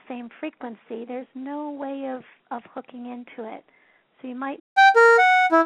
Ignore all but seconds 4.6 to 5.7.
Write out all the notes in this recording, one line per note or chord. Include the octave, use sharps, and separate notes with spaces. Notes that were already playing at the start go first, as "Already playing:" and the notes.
G5
A#4
F#5
E4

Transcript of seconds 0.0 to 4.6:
same frequency, there's no way of, of hooking into it. So you might